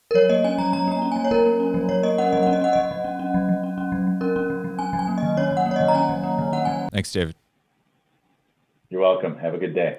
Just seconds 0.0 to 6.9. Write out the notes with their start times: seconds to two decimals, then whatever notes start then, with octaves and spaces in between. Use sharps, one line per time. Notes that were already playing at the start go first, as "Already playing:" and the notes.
0.11 A#4
0.14 F#3 C#5
0.29 A#3 D#5
0.44 C#4 G#5
0.58 F#3 A#5
0.73 F#3 A#5
0.88 A#3 A#5
1.02 C#4
1.12 F#3 G#5
1.25 C#5
1.31 F#3 A#4
1.46 A#3
1.60 C#4
1.74 F#3
1.89 F#3 C#5
2.03 A#3 D#5
2.18 C#4 F#5
2.32 F#3 D#5
2.43 C#4 F#5
2.53 D#5
2.62 C#4 F#5
2.73 F#3 D#5
2.91 F#3
3.04 C#4
3.19 C#4
3.34 F#3
3.49 F#3
3.64 C#4
3.78 C#4
3.92 F#3
4.07 F#3
4.21 C#4 A#4
4.36 C#4
4.50 F#3
4.64 F#3
4.79 C#4 G#5
4.93 F#3
4.99 G#5
5.08 A#3
5.18 D#5
5.23 D#3
5.37 C#4 C#5
5.51 F#3
5.57 F#5
5.66 A#3
5.71 C#5
5.76 D#3 D#5
5.88 A#5
5.95 C#4 G#5
6.09 F#3
6.23 A#3
6.39 D#3
6.53 C#4 F#5
6.65 F#3 G#5